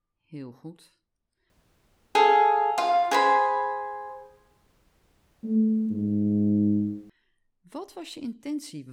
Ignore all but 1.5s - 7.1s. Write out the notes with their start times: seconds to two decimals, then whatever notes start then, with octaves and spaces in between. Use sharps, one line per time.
2.15 G#4 A4 F5
2.78 F4 F5
3.11 G#4 C5 B5
5.44 A3
5.90 G#2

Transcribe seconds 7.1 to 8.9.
Wat was je intentie?